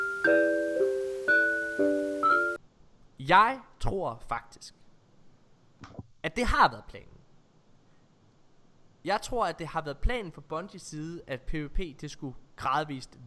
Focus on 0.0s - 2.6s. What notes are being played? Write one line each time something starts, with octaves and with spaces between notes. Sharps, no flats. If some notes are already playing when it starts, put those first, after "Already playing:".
Already playing: G4 F6
E4 G#4 B4 D5 G6
G4 C5
E4 A4 D5 F#6
D4 G4 B4 D5
E6
F4 A4 D5 F6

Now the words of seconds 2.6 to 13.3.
Jeg tror faktisk, at det har været planen. Jeg tror, at det har været planen fra Bungies side, at PvP det skulle gradvist